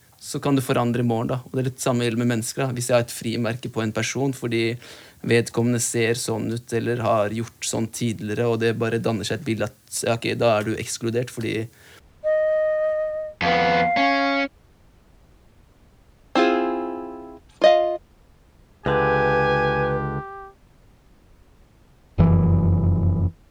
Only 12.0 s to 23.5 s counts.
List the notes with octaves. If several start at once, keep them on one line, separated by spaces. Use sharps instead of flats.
D#5
F2 B3 F5
C#4
C4 E4 F4 G#4
F4 D#5 F5
C#2 D3 G4 B4 G#5
F1 F#2 E3